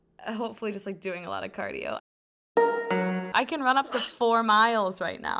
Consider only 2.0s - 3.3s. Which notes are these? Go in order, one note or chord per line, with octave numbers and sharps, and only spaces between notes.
A#4
F#3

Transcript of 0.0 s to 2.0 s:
hopefully just like doing a lot of cardio.